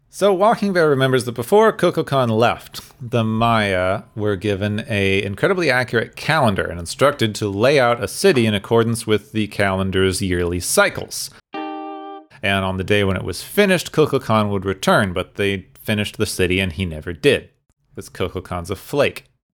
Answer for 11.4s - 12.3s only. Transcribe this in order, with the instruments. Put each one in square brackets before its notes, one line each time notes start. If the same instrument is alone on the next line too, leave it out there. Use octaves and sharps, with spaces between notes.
[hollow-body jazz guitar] D#4 A4 [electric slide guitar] G4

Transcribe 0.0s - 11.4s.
So Walking Bear remembers that before Kukulkan left, the Maya were given a incredibly accurate calendar and instructed to lay out a city in accordance with the calendar's yearly cycles.